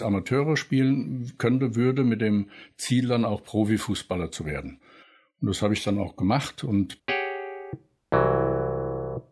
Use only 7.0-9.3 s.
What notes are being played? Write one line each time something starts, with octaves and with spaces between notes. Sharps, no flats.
G4 G#4 C#5 F#5 G5
C2 E3 F#3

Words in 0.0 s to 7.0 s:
Amateure spielen könnte, würde mit dem Ziel dann auch Profifußballer zu werden. Und das habe ich dann auch gemacht und